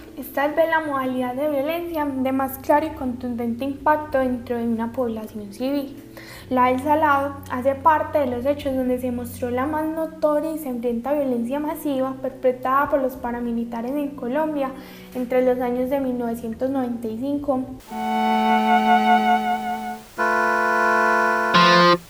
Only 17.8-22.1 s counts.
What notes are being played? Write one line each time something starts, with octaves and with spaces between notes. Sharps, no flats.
A3 F#5
A3 F4 B4
F3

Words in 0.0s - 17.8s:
es tal vez la modalidad de violencia de más claro y contundente impacto dentro de una población civil. La del Salado hace parte de los hechos donde se mostró la más notoria y sangrienta violencia masiva perpetrada por los paramilitares en Colombia entre los años de 1995